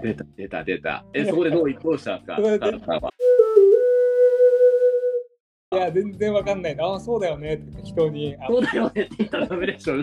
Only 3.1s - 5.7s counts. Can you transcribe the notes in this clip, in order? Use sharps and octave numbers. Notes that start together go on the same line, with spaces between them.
B4
A4
G4
B4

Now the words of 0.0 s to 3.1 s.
出た、出た、出た。え、そこでどう、どうしたんですか？